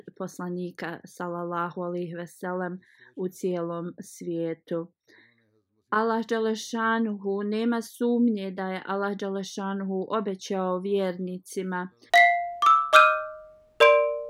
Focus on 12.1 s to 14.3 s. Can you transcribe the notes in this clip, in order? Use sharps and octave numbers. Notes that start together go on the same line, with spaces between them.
F5 B6 C7
D6 E6
D#5 D6 E6 F6 G6 D#7
A#4 D5 C6 D7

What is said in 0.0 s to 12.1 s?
poslanika sallallahu alejhi ve sellem u cijelom svijetu. Allah Đalešanuhu nema sumnje da je Allah Đalešanuhu obećao vjernicima